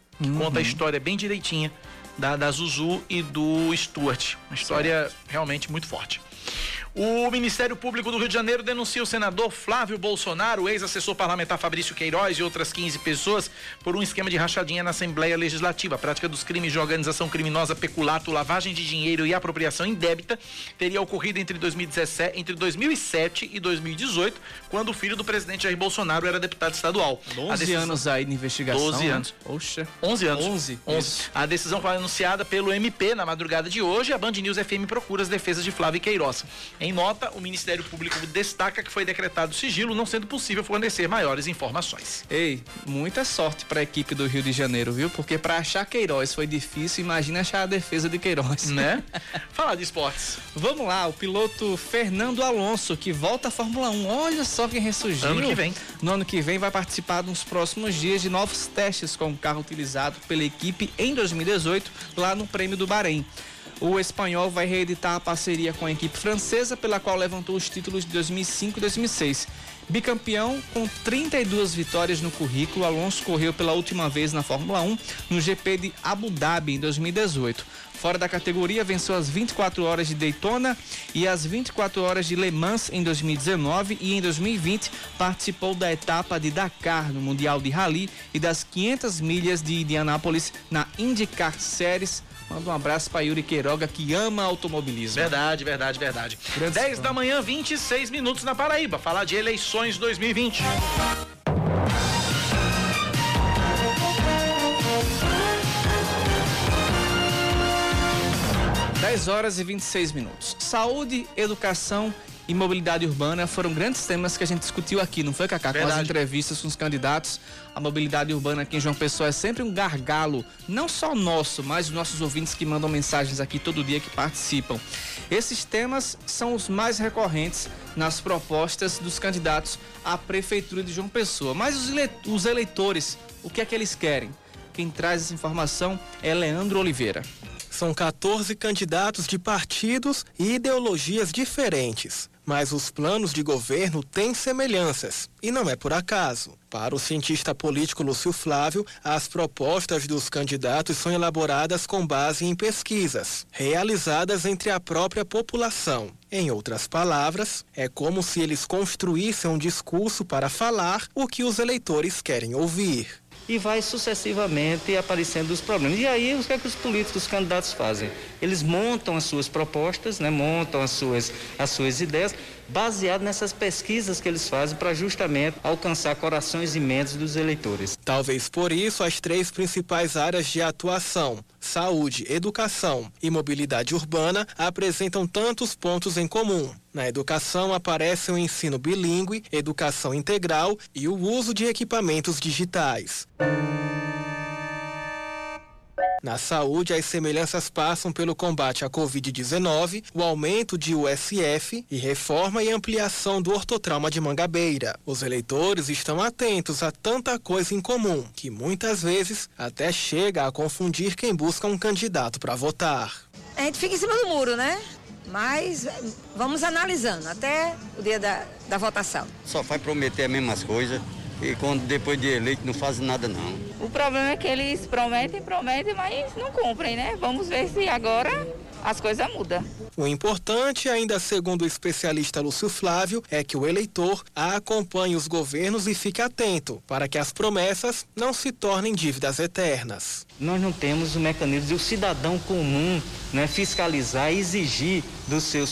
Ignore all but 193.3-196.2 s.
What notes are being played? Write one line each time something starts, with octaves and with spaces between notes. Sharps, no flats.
D3 D#3 D#4 C5 D5 E5 A5
C#5 E5 F#5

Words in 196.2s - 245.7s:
Na saúde, as semelhanças passam pelo combate à Covid-19, o aumento de USF e reforma e ampliação do ortotrauma de Mangabeira. Os eleitores estão atentos a tanta coisa em comum que muitas vezes até chega a confundir quem busca um candidato para votar. A gente fica em cima do muro, né? Mas vamos analisando até o dia da, da votação. Só vai prometer as mesmas coisas e quando depois de eleito não faz nada não. O problema é que eles prometem, prometem, mas não cumprem, né? Vamos ver se agora as coisas mudam. O importante, ainda segundo o especialista Lúcio Flávio, é que o eleitor acompanhe os governos e fique atento para que as promessas não se tornem dívidas eternas. Nós não temos o mecanismo de o cidadão comum né, fiscalizar e exigir dos seus